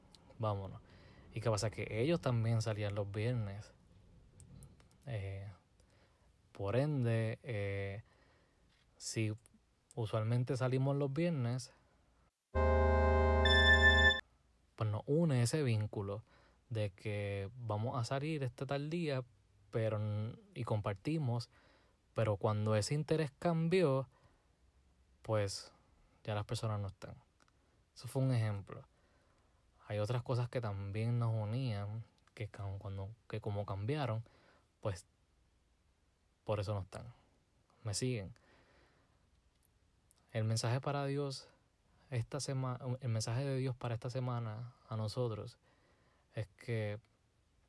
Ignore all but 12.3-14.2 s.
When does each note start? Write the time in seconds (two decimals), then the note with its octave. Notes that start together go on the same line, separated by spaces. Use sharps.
12.55 D#2 C3 G#3 C5
13.45 A6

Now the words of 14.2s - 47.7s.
pues nos une ese vínculo de que vamos a salir este tal día pero y compartimos, pero cuando ese interés cambió, pues ya las personas no están. Eso fue un ejemplo. Hay otras cosas que también nos unían, que cuando que como cambiaron, pues por eso no están. ¿Me siguen? El mensaje para Dios esta semana, el mensaje de Dios para esta semana a nosotros es que